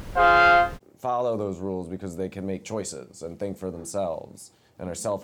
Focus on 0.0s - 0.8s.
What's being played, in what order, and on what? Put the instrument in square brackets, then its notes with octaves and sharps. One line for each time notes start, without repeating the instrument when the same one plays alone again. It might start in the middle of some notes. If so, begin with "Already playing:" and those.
[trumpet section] F4 G#4 C5 F5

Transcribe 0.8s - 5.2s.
follow those rules because they can make choices and think for themselves and are self